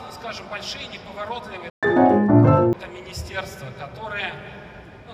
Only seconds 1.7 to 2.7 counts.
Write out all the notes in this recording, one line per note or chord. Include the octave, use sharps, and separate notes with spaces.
F3 G#4 A6
C4 D#4 C#5 E5 F#5 G#5
G#3
A#1 D4
G1 C5 A5 E6
A#2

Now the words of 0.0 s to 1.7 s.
мы скажем, большие неповоротливые